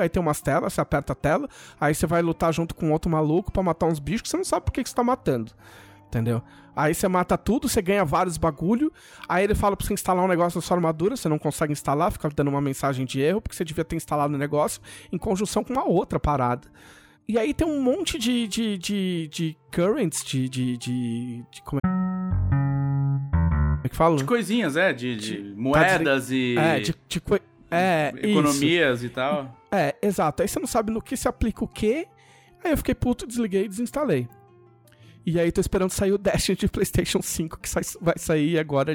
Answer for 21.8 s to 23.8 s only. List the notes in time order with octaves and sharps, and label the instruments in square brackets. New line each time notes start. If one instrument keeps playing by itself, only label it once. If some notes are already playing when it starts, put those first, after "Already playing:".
[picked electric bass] F#3
F#1
C#3
E2
D2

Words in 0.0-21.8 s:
Aí tem umas telas, você aperta a tela, aí você vai lutar junto com outro maluco pra matar uns bichos você não sabe por que, que você tá matando. Entendeu? Aí você mata tudo, você ganha vários bagulho. Aí ele fala pra você instalar um negócio na sua armadura, você não consegue instalar, fica dando uma mensagem de erro, porque você devia ter instalado o negócio em conjunção com uma outra parada. E aí tem um monte de, de, de, de currents, de, de, de, de- Como